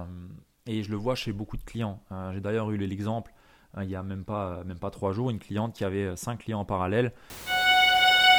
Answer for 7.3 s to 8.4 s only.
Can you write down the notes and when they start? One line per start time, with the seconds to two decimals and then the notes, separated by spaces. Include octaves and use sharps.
7.48 F#5
7.99 F#5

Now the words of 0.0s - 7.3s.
et je le vois chez beaucoup de clients. J'ai d'ailleurs eu l'exemple il y a même pas, même pas trois jours, une cliente qui avait cinq clients en parallèle